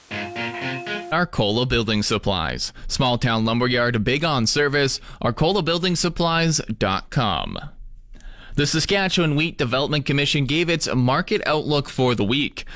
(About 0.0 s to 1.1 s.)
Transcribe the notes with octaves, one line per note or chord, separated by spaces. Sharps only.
G#2 F4
A#2
C3
G#3